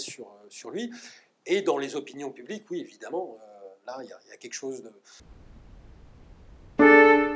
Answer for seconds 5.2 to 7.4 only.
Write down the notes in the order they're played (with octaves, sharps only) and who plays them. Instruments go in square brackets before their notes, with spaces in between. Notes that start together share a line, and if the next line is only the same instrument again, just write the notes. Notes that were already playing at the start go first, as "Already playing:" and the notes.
[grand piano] D4 G#4 [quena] A4